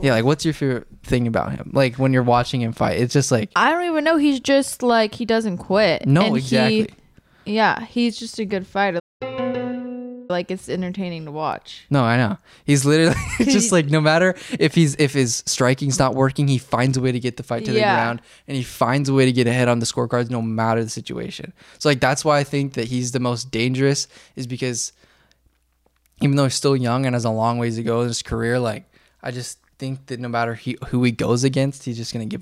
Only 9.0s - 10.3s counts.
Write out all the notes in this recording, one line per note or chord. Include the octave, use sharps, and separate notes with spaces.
C4
B3
B3